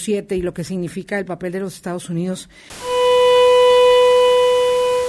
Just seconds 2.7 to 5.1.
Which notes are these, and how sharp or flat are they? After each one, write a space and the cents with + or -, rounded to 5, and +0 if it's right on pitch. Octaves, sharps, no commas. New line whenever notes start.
B4 +10